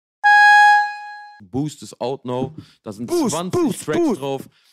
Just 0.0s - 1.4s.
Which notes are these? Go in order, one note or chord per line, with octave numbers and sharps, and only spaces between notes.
G#5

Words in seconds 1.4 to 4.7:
Boost ist out now. Da sind Boost, 20 Boost, Tracks Boost. drauf.